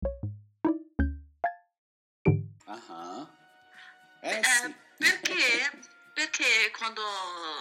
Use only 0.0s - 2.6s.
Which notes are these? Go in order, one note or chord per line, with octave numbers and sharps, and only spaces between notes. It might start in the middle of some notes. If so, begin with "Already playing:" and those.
B1 C#5
G#2
D#4 E4 D5
D2 C#4 G6
F5 G5 A5 G#6 A6
G#2 D3 E3 D4 G4 D7